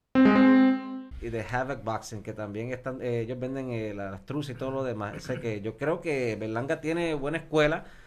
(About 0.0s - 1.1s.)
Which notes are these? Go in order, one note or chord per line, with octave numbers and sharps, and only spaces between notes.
C4
G#3
C4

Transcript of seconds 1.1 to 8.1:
Y de Havoc Boxing, que también están, eh, ellos venden eh, las truzas y todo lo demás. O sea que yo creo que Berlanga tiene buena escuela.